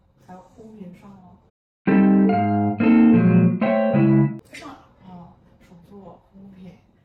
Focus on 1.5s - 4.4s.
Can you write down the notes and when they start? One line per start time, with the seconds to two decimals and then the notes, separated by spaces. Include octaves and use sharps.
1.87 G3 C4 D#4 G4 A4
2.29 G#2 F5
2.80 A#3 C4 D#4 A4
3.13 A#2 F3 F#3 G#3
3.61 A3 C5 C#5 E5 G5
3.93 C#3 G#3 E4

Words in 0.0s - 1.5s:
还有护肤品上了？